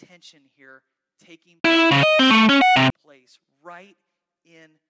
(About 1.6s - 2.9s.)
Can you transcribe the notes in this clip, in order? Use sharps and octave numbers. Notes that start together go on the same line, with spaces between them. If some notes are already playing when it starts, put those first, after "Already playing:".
E4
C#3
D#5
C4
A3
C#4
F#5
C3